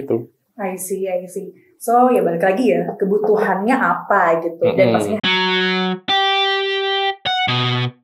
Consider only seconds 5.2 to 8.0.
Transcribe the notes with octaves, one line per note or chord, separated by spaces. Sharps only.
F#3
G4
F#5
B2